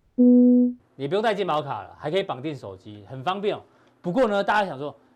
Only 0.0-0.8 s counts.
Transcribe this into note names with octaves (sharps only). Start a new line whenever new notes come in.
B3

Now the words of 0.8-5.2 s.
你也不用带健保卡了，还可以绑定手机，很方便哦。不过呢，大家想说，